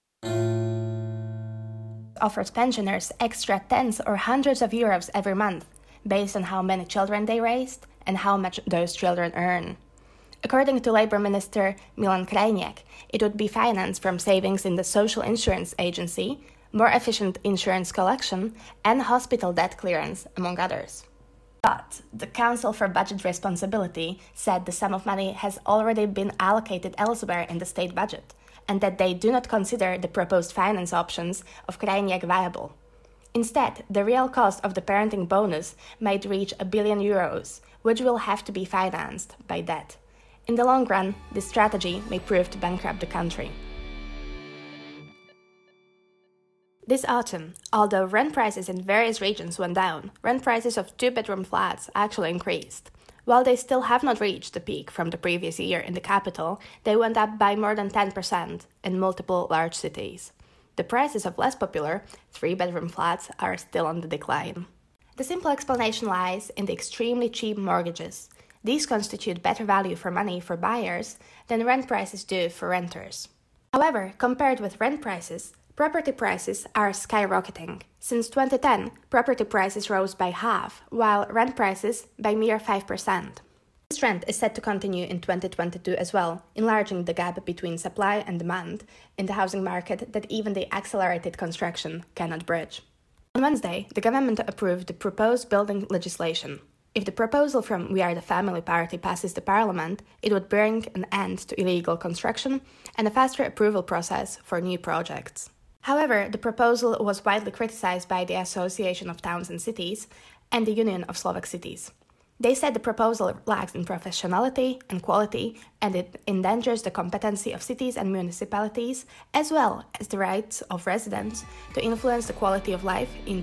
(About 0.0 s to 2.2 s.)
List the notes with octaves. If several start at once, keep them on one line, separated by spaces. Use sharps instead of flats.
A2 F4